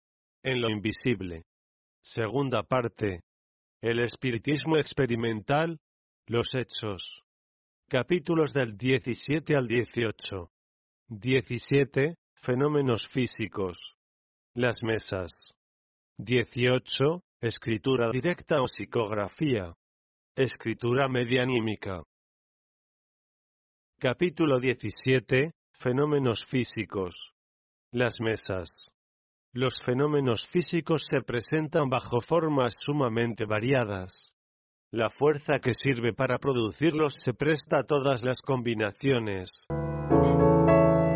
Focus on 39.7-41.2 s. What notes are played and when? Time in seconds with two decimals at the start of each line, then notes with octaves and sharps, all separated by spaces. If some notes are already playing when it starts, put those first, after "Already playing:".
Already playing: D2 E3 B4
40.10 E2 C#3 E3 A4 C#5
40.39 A4 C#5
40.68 C#5 E5